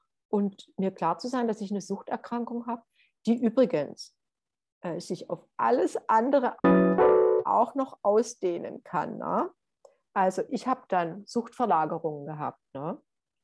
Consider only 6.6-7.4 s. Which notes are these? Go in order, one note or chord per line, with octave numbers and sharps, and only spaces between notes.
F#3 C#4 E4 B4 D#6 A6
F#4 A4 B4 C5 D5